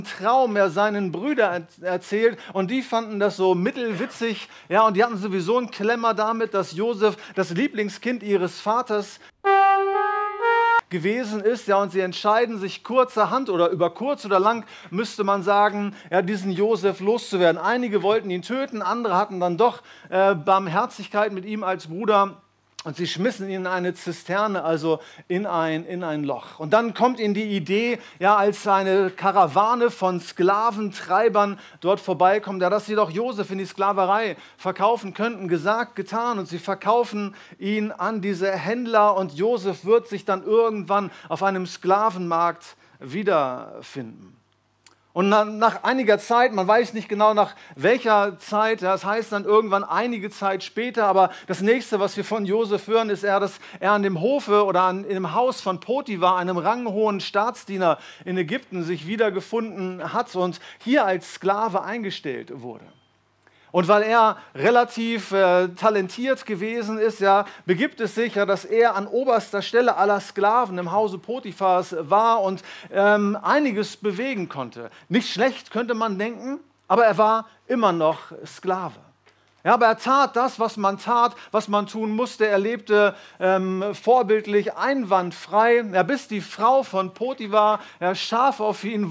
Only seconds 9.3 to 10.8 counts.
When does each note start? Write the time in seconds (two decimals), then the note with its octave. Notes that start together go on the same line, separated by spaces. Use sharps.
9.45 G4
9.94 G#4
10.42 A#4